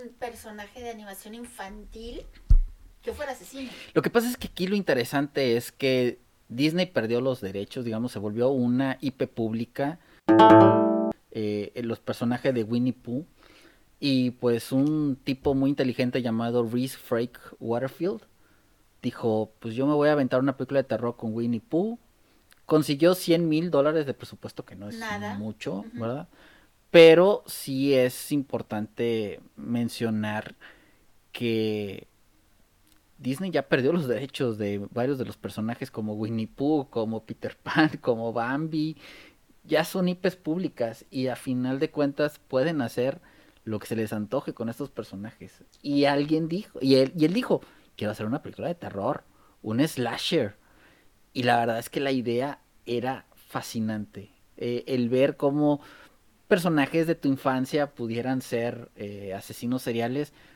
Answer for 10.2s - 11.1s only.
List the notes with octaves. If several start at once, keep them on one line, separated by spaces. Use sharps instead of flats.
A2
A3
A2
G3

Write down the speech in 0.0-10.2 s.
personaje de animación infantil que fuera asesino. Lo que pasa es que aquí lo interesante es que Disney perdió los derechos, digamos, se volvió una IP pública,